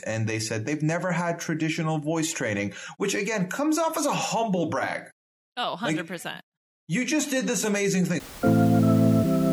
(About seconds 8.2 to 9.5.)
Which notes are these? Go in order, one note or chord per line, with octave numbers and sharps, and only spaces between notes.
A2 E3 A3 C4 F5
E5
E3 G3 C4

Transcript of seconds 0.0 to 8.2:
And they said they've never had traditional voice training, which again comes off as a humble brag. Oh, 100%. You just did this amazing thing.